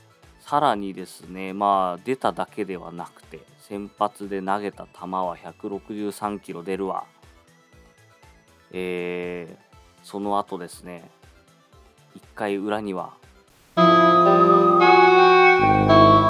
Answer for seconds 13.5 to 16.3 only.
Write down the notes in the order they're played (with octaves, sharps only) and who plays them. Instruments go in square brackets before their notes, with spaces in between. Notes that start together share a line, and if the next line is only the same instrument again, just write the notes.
[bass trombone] F3 [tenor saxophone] E4 [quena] D#6
[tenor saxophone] G3
[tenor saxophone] F#4 [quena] G#5
[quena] G5
[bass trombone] G#1
[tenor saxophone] E4 [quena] C#6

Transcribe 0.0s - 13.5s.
さらにですね、まあ、出ただけではなくて、先発で投げた球は163キロ出るわ。えーその後ですね、1回裏には、